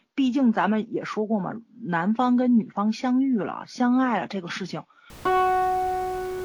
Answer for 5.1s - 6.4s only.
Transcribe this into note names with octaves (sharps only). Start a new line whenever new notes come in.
F#4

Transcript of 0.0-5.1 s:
毕竟咱们也说过嘛，男方跟女方相遇了、相爱了这个事情，